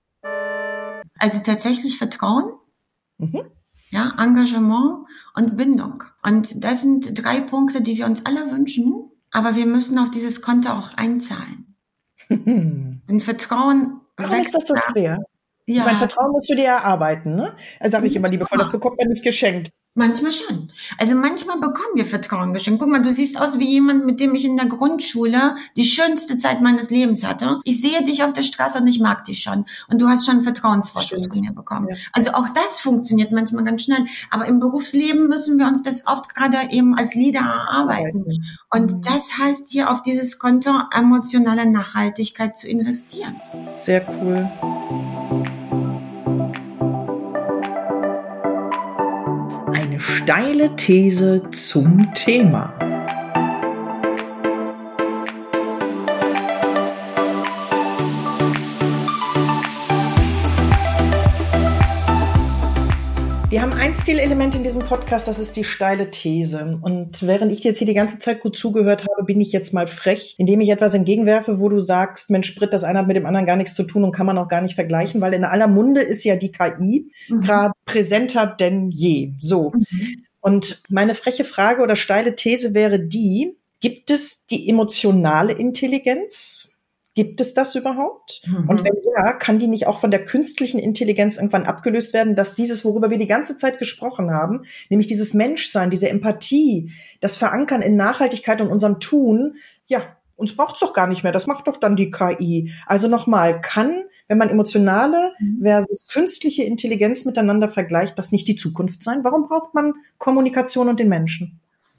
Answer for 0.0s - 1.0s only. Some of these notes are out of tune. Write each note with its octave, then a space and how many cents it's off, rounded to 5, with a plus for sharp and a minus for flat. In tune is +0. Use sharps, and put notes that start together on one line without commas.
G#3 +10 A4 +0 D5 +0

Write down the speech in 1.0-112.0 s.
Also tatsächlich Vertrauen, mhm. ja, Engagement und Bindung. Und das sind drei Punkte, die wir uns alle wünschen, aber wir müssen auf dieses Konto auch einzahlen. Denn Vertrauen Warum ist das so schwer? Ja. Mein Vertrauen musst du dir erarbeiten, ne? Sage ich immer liebevoll, das bekommt man nicht geschenkt. Manchmal schon. Also manchmal bekommen wir Vertrauen geschenkt. Guck mal, du siehst aus wie jemand, mit dem ich in der Grundschule die schönste Zeit meines Lebens hatte. Ich sehe dich auf der Straße und ich mag dich schon. Und du hast schon Vertrauensvorschuss von mir bekommen. Ja. Also auch das funktioniert manchmal ganz schnell. Aber im Berufsleben müssen wir uns das oft gerade eben als Leader erarbeiten. Und mhm. das heißt hier auf dieses Konto emotionale Nachhaltigkeit zu investieren. Sehr cool. Steile These zum Thema. Stilelement in diesem Podcast, das ist die steile These. Und während ich jetzt hier die ganze Zeit gut zugehört habe, bin ich jetzt mal frech, indem ich etwas entgegenwerfe, wo du sagst, Mensch, Sprit, das eine hat mit dem anderen gar nichts zu tun und kann man auch gar nicht vergleichen, weil in aller Munde ist ja die KI mhm. gerade präsenter denn je. So. Mhm. Und meine freche Frage oder steile These wäre die, gibt es die emotionale Intelligenz? Gibt es das überhaupt? Mhm. Und wenn ja, kann die nicht auch von der künstlichen Intelligenz irgendwann abgelöst werden, dass dieses, worüber wir die ganze Zeit gesprochen haben, nämlich dieses Menschsein, diese Empathie, das Verankern in Nachhaltigkeit und unserem Tun, ja, uns braucht's doch gar nicht mehr. Das macht doch dann die KI. Also nochmal, kann, wenn man emotionale mhm. versus künstliche Intelligenz miteinander vergleicht, das nicht die Zukunft sein? Warum braucht man Kommunikation und den Menschen?